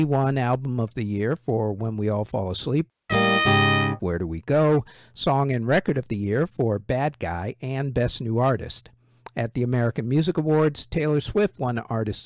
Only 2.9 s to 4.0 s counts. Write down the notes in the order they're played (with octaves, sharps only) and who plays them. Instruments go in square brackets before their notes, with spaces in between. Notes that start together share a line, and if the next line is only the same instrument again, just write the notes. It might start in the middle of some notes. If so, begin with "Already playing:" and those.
[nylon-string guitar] A2 G3 A#3 [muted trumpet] D#5
[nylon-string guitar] G#2 C#3 G4